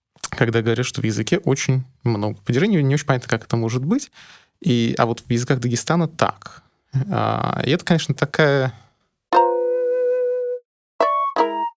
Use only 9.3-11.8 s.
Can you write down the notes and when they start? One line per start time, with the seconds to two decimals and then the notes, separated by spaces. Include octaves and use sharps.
9.33 F4 B4 C5 A#5
11.00 D5 E5 C#6
11.36 G#3 E4 A#4 A#5